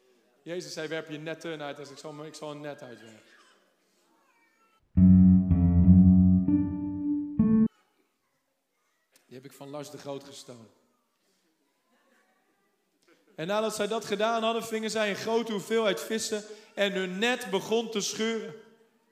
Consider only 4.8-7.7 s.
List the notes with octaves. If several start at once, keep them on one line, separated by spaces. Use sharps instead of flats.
F#2
F2
F#2
D4
A3